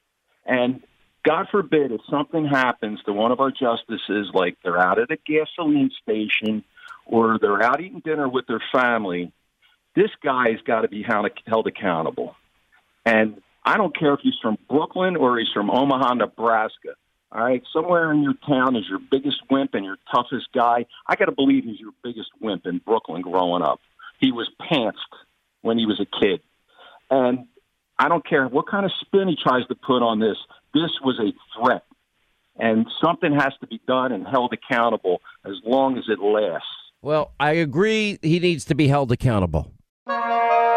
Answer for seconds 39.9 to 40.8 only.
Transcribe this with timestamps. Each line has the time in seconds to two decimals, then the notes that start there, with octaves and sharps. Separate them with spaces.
40.10 A#3 C#5
40.30 F5
40.50 D#5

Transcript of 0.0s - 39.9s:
And God forbid if something happens to one of our justices, like they're out at a gasoline station or they're out eating dinner with their family, this guy's got to be held, accountable. And I don't care if he's from Brooklyn or he's from Omaha, Nebraska. All right, somewhere in your town is your biggest wimp and your toughest guy. I got to believe he's your biggest wimp in Brooklyn growing up. He was pantsed when he was a kid. And I don't care what kind of spin he tries to put on this. This was a threat. And something has to be done and held accountable as long as it lasts. Well, I agree he needs to be held accountable.